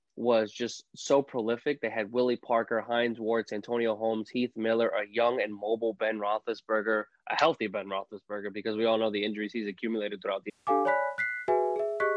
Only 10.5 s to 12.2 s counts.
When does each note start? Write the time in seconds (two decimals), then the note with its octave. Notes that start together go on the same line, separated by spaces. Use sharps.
10.67 D4 G4 A4 F5 G#5 D6
10.85 C#5 D5 G#5 B5 F#6 B6
11.18 F#6 B6 C7
11.48 F#4 G#4 B4 E5 G#5
11.76 G#4 E5
12.00 G4 G#4 D#5 C#6 F#6 B6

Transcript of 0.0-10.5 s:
was just so prolific. They had Willie Parker, Hines Ward, Antonio Holmes, Heath Miller, a young and mobile Ben Roethlisberger, a healthy Ben Roethlisberger, because we all know the injuries he's accumulated throughout the